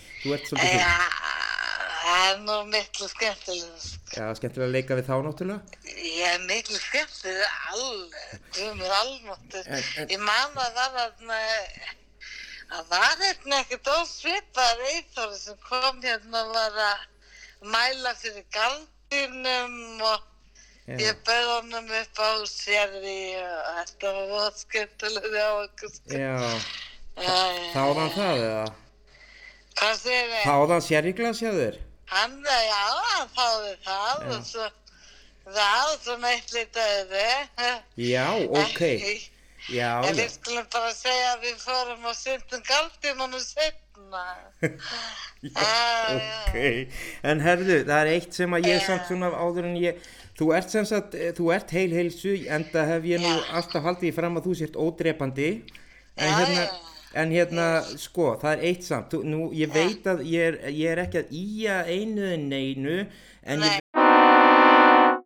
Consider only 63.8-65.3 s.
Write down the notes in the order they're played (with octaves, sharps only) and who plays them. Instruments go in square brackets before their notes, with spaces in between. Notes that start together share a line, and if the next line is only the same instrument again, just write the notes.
[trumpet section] B3 C4 D4 D#4 F#4